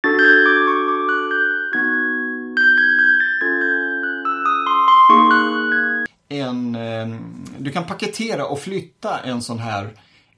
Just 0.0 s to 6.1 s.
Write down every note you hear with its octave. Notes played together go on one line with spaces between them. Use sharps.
D4 F#4 A4 A6
G6
G#6
D6
C#6
D6
F#6
G6
F#6
B3 D#4 F#4 G#6
G6
G#6
G6
A6
C#4 F4 A4 G#6
G6
G6
F#6
E6
D#6
C6
C6
A#3 D#4 G#4 C#6
F#6
G#6